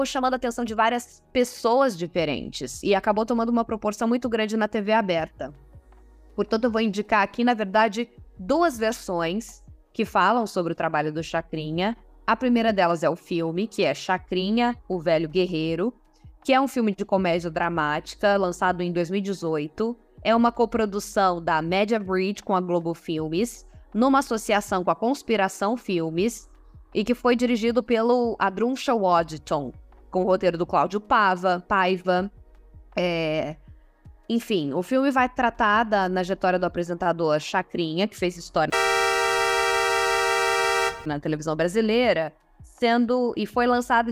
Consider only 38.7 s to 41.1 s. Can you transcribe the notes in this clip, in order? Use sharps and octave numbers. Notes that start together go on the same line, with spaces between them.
G4 A#4 E5